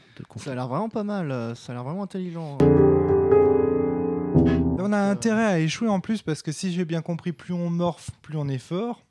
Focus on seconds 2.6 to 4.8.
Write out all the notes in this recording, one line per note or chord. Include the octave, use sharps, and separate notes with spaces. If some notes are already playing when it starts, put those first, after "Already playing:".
Already playing: F2 D3 G#4
G4
G4
G#4
G4
E2 C3 E3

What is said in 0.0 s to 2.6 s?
de conflit. Ça a l'air vraiment pas mal, euh, ça a l'air vraiment intelligent.